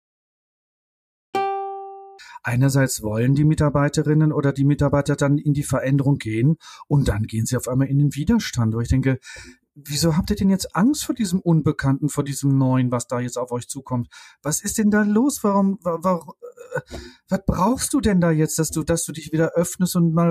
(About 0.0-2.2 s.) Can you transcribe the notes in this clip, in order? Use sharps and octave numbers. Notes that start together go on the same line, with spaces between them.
G4